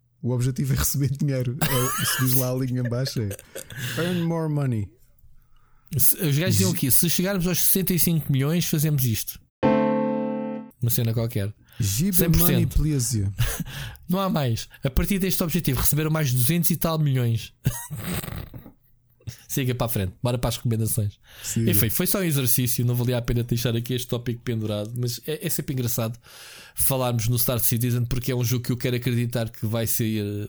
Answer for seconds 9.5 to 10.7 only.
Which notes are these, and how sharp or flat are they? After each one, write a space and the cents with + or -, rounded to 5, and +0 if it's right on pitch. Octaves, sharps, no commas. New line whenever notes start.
D3 +10 A3 +0 C4 +0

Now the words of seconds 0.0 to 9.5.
O objetivo é receber dinheiro. É, se diz lá a linha em baixo, é earn more money. Se- Os gajos diziam aqui: se chegarmos aos 65 milhões, fazemos isto.